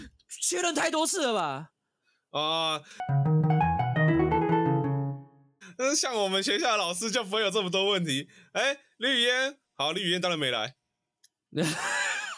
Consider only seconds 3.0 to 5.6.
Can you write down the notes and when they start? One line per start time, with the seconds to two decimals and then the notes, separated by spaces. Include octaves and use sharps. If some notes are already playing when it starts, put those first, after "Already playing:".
Already playing: F#5
3.09 C#3
3.25 D#3
3.43 D#3
3.50 F#5
3.61 E2 G#5
3.79 B2 F#5
3.96 D#3 D#5
4.08 E4
4.14 D#2
4.19 F#4
4.31 E3 A4
4.41 G#4
4.49 E3 A4
4.66 C#3
4.84 C#3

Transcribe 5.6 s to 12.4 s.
那像我们学校的老师就不会有这么多问题。哎，李雨嫣，好，李雨嫣当然没来。